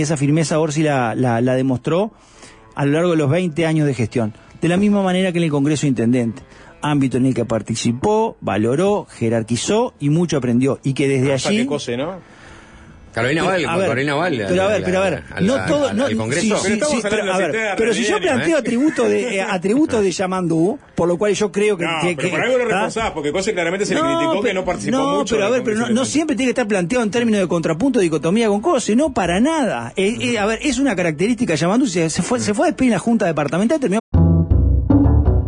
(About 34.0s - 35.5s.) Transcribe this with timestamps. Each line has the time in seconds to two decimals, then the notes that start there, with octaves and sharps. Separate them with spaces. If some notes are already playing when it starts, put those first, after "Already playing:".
34.14 F2 E3
34.50 C2 F#2 B2
34.90 D1 G#2 C#4 D4
35.04 D2 A2
35.25 B1 F#2 B2